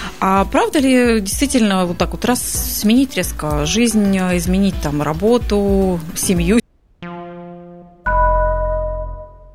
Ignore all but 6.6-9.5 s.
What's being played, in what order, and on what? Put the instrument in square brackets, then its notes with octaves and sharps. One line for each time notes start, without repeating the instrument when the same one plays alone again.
[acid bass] F3
[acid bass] F1 [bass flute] D#5 [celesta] B5 F#6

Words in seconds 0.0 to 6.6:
А правда ли действительно вот так вот раз сменить резко жизнь, изменить там работу, семью,